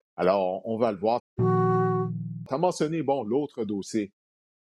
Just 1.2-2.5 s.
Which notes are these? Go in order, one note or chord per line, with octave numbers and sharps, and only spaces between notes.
A#2 D#3 F3 F#4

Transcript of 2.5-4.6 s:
Tu as mentionné, bon, l'autre dossier,